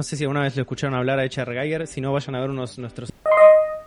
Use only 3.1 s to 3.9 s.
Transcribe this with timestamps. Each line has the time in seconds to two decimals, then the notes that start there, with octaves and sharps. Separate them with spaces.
3.26 D#5
3.31 C6
3.37 D#5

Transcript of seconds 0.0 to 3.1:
sé si alguna vez lo escucharon hablar a H.R. Geiger, si no vayan a ver unos nuestros